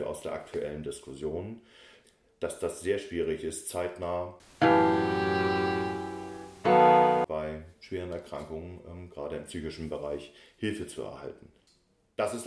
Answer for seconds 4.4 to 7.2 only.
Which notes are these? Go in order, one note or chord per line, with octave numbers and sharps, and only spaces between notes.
F#2 A2 E3 G4 F5
D#3 F#3 B3 A4 F5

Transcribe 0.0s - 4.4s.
wir aus der aktuellen Diskussion dass das sehr schwierig ist, zeitnah